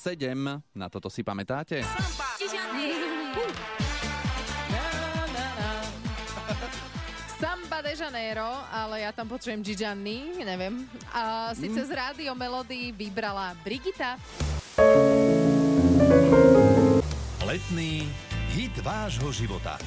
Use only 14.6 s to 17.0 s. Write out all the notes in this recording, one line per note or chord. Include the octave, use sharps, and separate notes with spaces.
A3 C#5 D#5
C#3
A3
E3
C#3
A3
F2
C#3
D5
E3 B4 C#5
C4 A#4 C5
C4
G#4
G#2
C4 A4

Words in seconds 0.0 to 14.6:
Na toto si pamätáte? Samba de Janeiro, ale ja tam počujem Gianni, neviem. A síce z Rádio Melody vybrala Brigita.